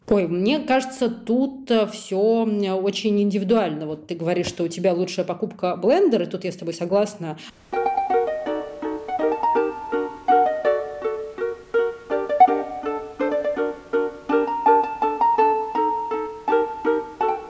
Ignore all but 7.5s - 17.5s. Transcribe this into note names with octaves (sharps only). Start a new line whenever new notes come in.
F#4 A#4 G5
G5
G5
F#4 A#4 F#5
D#5
D#4 F#4 A4 D5
D#4 F#4 A4
F#5
D#4 G4 A#4 D#5
A5
A#5
D#4 G4 A#4 A5
D4 F#4 A#4
D4 F#4 A#4 F#5
D#5
F#4 A4 D5
F#4 A4
F#4 A#4
F#4 A#4
D4 G4 A#4 D5
D5
F#5
D4 G4 A#4 D#5
D4 A4
D4 A4 C5
D5
D5
D4 F#4 A#4 D5
D4 F#4 A#4
D4 G4 A#4 A5
A#5
D4 G4 A#4 A5
A5
D4 A4 A5
A#5
D4 A4 A5
D#4 A4 A#5
D#4 A4
D#4 G4 A#4 A5
D#4 G4 A#4
F#4 A4 A5
G5